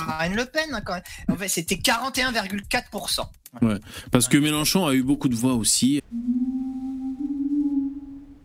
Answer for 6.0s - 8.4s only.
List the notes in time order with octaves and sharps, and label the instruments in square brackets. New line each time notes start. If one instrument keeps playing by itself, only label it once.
[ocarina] A#3
B3
C4
D4
C#4
D4
D4
C#4